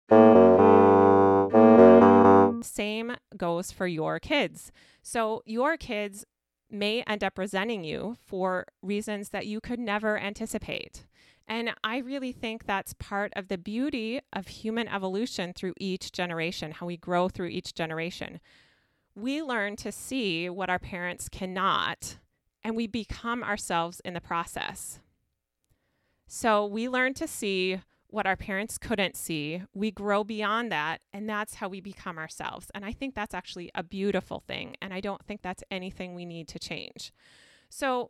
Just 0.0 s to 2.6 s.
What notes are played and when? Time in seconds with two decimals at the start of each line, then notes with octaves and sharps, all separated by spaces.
0.10 A2 A#3
0.35 F#2
0.58 G2 A3
1.52 A2 A#3
1.77 F#2
2.01 G2
2.24 G2